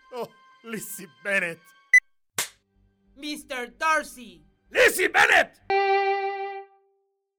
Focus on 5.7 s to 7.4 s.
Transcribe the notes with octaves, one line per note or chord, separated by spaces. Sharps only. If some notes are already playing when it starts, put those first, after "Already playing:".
Already playing: G4